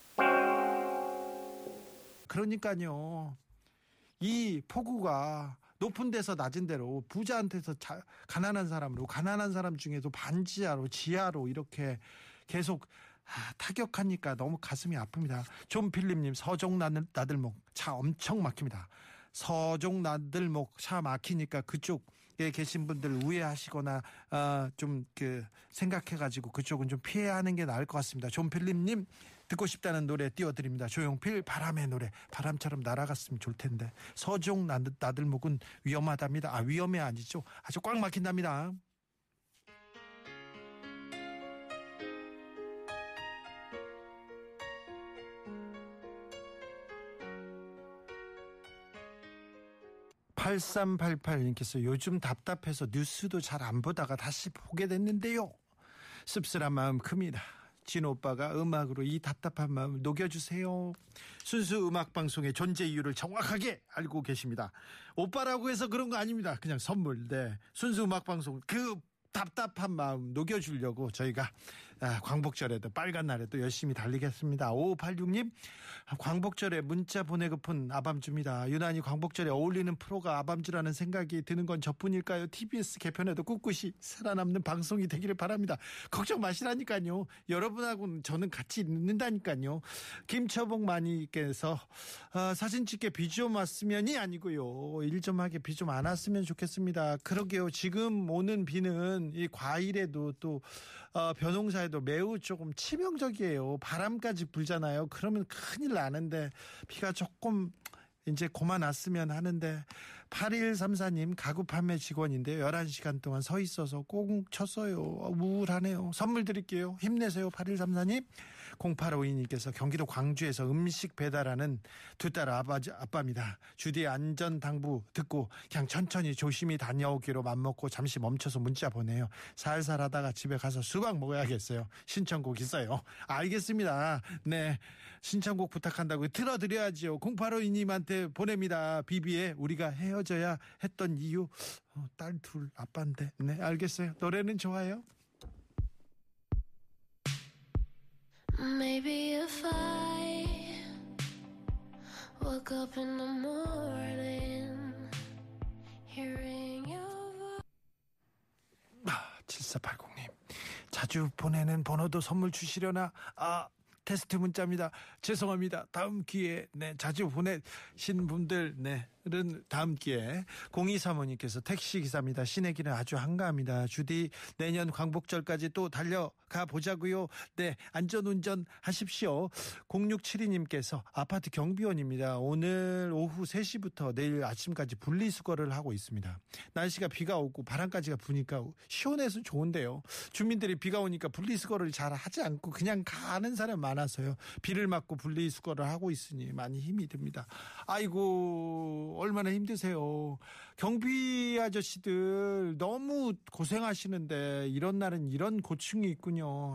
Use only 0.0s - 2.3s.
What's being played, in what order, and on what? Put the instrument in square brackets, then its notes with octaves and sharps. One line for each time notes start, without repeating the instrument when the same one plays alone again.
[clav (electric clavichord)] G#3 C4 C#4 F#4 F5 G5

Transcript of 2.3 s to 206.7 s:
그러니까요. 이 폭우가 높은 데서 낮은 데로 부자한테서 자, 가난한 사람으로 가난한 사람 중에도 반지하로 지하로 이렇게 계속 아, 타격하니까 너무 가슴이 아픕니다. 존 필립님 나들, 나들목 차 엄청 막힙니다. 서종 나들목 차 막히니까 그쪽에 계신 분들 우회하시거나 어, 좀 그 생각해가지고 그쪽은 좀 피해하는 게 나을 것 같습니다. 존 필립님 듣고 싶다는 노래 띄워드립니다. 조용필 바람의 노래 바람처럼 날아갔으면 좋을 텐데 서종 나들, 나들목은 위험하답니다. 아 위험해 아니죠? 아주 꽉 막힌답니다. (8388님께서) 요즘 답답해서 뉴스도 잘 안 보다가 다시 보게 됐는데요 씁쓸한 마음 큽니다 진 오빠가 음악으로 이 답답한 마음을 녹여주세요. 순수 음악 방송의 존재 이유를 정확하게 알고 계십니다. 오빠라고 해서 그런 거 아닙니다. 그냥 선물. 네. 순수 음악 방송 그 답답한 마음 녹여주려고 저희가 아, 광복절에도 빨간 날에도 열심히 달리겠습니다. 5586님 광복절에 문자 보내고픈 아밤주입니다. 유난히 광복절에 어울리는 프로가 아밤주라는 생각이 드는 건 저뿐일까요? TBS 개편에도 꿋꿋이 살아남는 방송이 되기를 바랍니다. 걱정 마시라니까요. 여러분하고는 저는 같이 있는다니까요. 김처복 마니께서 어, 사진 찍게 비 좀 왔으면이 아니고요. 일 좀 하게 비 좀 안 왔으면 좋겠습니다. 그러게요. 지금 오는 비는 이 과일에도 또 어, 벼농사에도 매우 조금 치명적이에요. 바람까지 불잖아요. 그러면 큰일 나는데 비가 조금 이제 고만 왔으면 하는데 8134님 가구 판매 직원인데요. 11시간 동안 서 있어서 꼭 쳤어요. 우울하네요. 선물 드릴게요. 힘내세요. 8134님. 0852님께서 경기도 광주에서 음식 배달하는 두 딸 아버지 아빠입니다. 주디 안전 당부 듣고 그냥 천천히 조심히 다녀오기로 맘먹고 잠시 멈춰서 문자 보내요. 살살 하다가 집에 가서 수박 먹어야겠어요. 신청곡 있어요. 알겠습니다. 네. 신청곡 부탁한다고 틀어드려야지요. 0852님한테 보냅니다. 비비의 우리가 헤어져야 했던 이유. 어, 딸둘 아빠인데. 네, 알겠어요. 노래는 좋아요. Maybe if I woke up in the morning hearing your voice. 아, 7480님. 자주 보내는 번호도 선물 주시려나? 아, 테스트 문자입니다. 죄송합니다. 다음 기회에, 네, 자주 보내신 분들, 네, 은 다음 기회에 0235님께서 택시기사입니다. 신의 길은 아주 한가합니다. 주디 내년 광복절까지 또 달려가 보자고요. 네 안전운전 하십시오. 0672님께서 아파트 경비원입니다. 오늘 오후 3시부터 내일 아침까지 분리수거를 하고 있습니다. 날씨가 비가 오고 바람까지가 부니까 시원해서 좋은데요. 주민들이 비가 오니까 분리수거를 잘 하지 않고 그냥 가는 사람 많아서요. 비를 맞고 분리수거를 하고 있으니 많이 힘이 듭니다. 아이고 얼마나 힘드세요. 경비 아저씨들 너무 고생하시는데 이런 날은 이런 고충이 있군요.